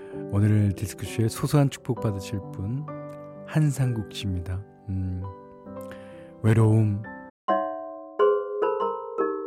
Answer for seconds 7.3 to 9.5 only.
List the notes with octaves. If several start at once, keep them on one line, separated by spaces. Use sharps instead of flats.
D#4 C#5 E5 F#5 C6
G#4 B4 C5 C6
A4 A#4 C5 A5 B5
A#4 A#5 C6
D#4 G4 A#4